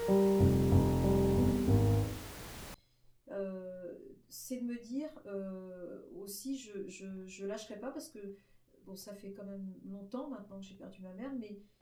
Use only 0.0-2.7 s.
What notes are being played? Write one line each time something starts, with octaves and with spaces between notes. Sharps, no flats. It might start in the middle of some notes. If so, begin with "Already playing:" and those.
Already playing: A#4
G3
F1
F1
G3
E2
G#1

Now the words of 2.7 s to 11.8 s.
Euh, c'est de me dire aussi je, je, je lâcherai pas parce que bon ça fait quand même longtemps maintenant que j'ai perdu ma mère mais